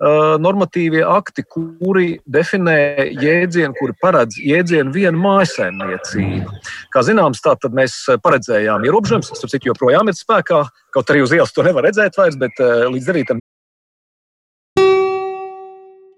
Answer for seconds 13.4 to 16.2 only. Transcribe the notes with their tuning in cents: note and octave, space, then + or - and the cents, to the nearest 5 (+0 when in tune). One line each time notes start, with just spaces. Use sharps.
G4 -45